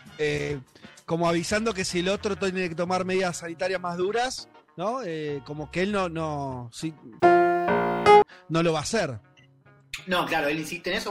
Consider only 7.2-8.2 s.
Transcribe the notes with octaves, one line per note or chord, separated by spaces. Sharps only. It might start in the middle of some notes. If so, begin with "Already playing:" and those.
F3 F4
A#1
G#4